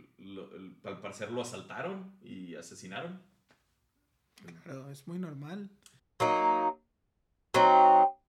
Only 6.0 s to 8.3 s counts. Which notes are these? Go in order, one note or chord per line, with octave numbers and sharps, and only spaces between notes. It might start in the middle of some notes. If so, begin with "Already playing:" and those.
F#3 A#3 D#4
F#3 C4 D#4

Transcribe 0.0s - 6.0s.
lo- el- al parecer lo asaltaron y asesinaron. Claro, es muy normal.